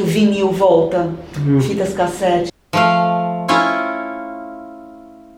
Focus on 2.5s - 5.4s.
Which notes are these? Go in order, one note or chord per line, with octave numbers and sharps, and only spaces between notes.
F3 A3 F5
C#4 E4 F4 C#5